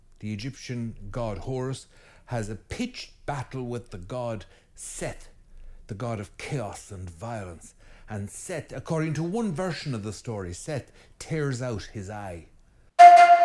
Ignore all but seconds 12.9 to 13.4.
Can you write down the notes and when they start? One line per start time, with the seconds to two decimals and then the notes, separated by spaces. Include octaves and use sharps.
12.99 F5
13.17 F5